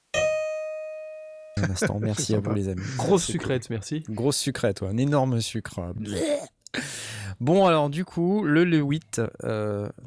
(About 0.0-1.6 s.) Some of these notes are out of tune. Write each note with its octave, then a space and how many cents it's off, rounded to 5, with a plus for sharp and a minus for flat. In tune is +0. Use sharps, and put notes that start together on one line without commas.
D#5 +0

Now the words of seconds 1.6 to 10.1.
un instant. Merci à vous les amis. Grosse sucrète, merci. Grosse sucrète, ouais, un énorme sucre. Bon alors du coup le L8, euh,